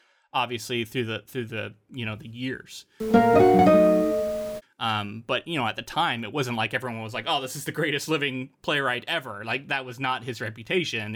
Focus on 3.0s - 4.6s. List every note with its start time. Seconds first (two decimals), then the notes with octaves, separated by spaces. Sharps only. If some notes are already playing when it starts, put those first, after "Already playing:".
Already playing: A3
3.13 A#2 A#3 A#4
3.33 D4 D#5
3.39 F#4 F#5
3.53 F#3
3.59 F#5
3.66 D#4 D#5
3.73 A3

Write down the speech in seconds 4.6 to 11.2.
Um, but you know, at the time, it wasn't like everyone was like, "Oh, this is the greatest living playwright ever." Like that was not his reputation.